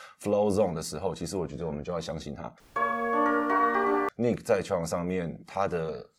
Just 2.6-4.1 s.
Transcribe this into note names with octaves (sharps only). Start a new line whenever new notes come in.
A#3 C#5
D4
A#4
A#3 F#4
G4
D4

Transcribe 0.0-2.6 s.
flow zone 的时候，其实我觉得我们就要相信他。